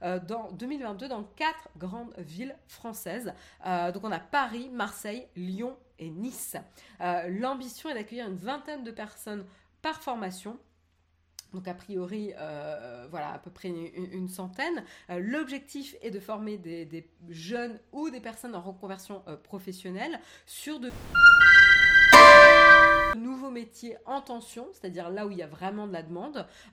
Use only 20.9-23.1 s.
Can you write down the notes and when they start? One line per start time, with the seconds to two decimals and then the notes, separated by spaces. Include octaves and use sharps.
21.15 F6
21.40 G6 B6
22.12 E4 D5 C6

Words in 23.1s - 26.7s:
nouveaux métiers en tension, c'est-à-dire là où il y a vraiment de la demande,